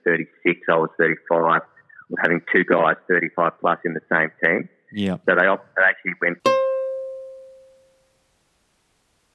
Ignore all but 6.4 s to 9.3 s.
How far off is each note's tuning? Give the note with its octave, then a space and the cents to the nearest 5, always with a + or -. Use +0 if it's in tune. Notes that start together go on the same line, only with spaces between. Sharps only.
C5 +20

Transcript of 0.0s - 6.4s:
36, I was 35, having two guys 35 plus in the same team. Yeah. So they, they actually went